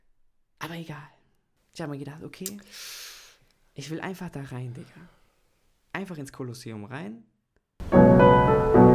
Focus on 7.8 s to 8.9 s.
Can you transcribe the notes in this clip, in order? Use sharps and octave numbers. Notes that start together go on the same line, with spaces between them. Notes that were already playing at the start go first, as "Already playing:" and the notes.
C#2 B2 F#3 C#5
B4
A4
B2 F#3 F#4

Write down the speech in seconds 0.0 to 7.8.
Aber egal. Ich habe mir gedacht, okay, ich will einfach da rein, Digga. Einfach ins Kolosseum rein.